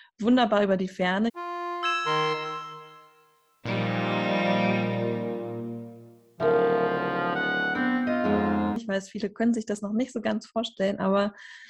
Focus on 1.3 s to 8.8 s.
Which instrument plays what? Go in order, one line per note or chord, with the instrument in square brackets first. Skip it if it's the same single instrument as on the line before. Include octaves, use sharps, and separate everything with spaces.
[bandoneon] F4
[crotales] E6 G#6 E7
[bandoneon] D#3 A#4 C6
[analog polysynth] A#2 [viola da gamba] F3 G3 D#4
[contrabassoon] D1 [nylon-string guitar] C#3 [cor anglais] F3 [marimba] A#4 E5
[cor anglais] F#5
[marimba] B3 [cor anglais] C4 [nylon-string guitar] D4
[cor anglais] F4 [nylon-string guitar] D#5
[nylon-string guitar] F2 G#3 C#4 [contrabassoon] G#2